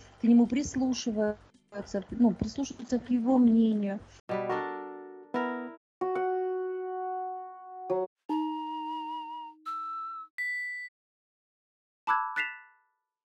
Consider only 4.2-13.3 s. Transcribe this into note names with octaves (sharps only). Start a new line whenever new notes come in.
B2 G3 B4
D4 F#4 A4 A#4
B3 E4 A#4 F6
F#4
F#5
F#3
D#4 A#5
E6
B6
A5 B5 D6 E6 F#6 G#6
F#6 A6 B6 C7 E7 F7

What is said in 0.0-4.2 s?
к нему прислушиваются, ну, прислушиваются к его мнению,